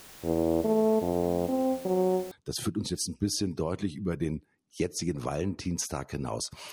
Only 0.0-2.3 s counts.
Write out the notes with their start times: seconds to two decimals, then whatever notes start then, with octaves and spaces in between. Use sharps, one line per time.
0.24 E2
0.64 A3
1.02 F2
1.49 C4
1.85 F#3